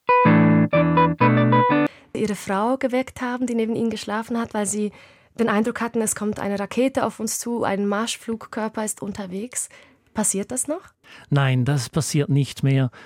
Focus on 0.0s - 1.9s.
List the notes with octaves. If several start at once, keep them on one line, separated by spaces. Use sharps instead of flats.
B4
A2 E3 A3 D4
E2 E3 D4 D5
B4
B2 A3 D4 B4
D5
B4
D3 B3 D4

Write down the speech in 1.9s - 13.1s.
Ihre Frau geweckt haben, die neben Ihnen geschlafen hat, weil Sie den Eindruck hatten, es kommt eine Rakete auf uns zu, ein Marschflugkörper ist unterwegs. Passiert das noch? Nein, das passiert nicht mehr.